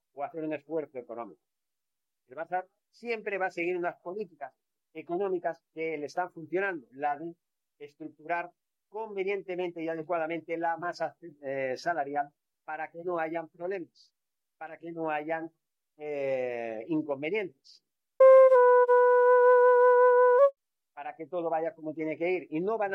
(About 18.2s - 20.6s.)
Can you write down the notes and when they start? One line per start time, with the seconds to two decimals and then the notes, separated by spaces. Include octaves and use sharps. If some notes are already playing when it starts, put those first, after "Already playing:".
Already playing: C5
18.50 C5
18.55 B4
18.88 B4
20.39 C#5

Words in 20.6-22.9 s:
para que todo vaya como tiene que ir. Y no van